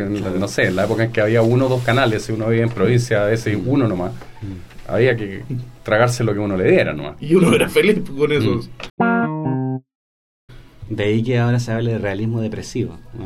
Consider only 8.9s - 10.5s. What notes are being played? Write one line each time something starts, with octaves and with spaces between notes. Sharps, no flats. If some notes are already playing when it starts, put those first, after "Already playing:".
F#3 A#3
D#3
C3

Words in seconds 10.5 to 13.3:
Mm. De ahí que ahora se hable de realismo depresivo.